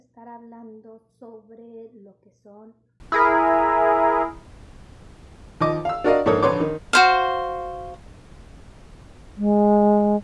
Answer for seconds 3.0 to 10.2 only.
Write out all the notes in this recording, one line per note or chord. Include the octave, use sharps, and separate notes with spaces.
E4 G#4 A#4
D#2 F3 D#5 D6
F5 E6
D4 F#4 A#4 D5 D#5 F5
A#1 G#2 A#3 A4 C#5 D#6
A#1 D3 B4 C#5 C6 D6
D#3
F#4 C5 F5
G#3